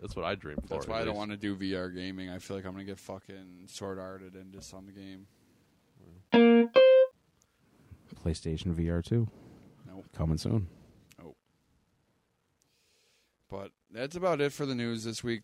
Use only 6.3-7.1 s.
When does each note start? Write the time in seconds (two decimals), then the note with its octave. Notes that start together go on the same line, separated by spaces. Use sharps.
6.34 A#3
6.76 C5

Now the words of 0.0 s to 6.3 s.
that's what i dream for That's why I don't want to do VR gaming. I feel like I'm gonna get fucking sword arted into some game.